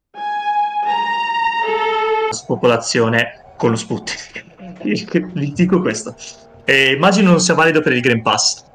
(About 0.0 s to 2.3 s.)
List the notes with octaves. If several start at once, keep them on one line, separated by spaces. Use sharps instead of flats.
G#5
A#5
A4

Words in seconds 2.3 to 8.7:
sua popolazione con lo Sputnik. Gli dico questo. E immagino non sia valido per il Green Pass.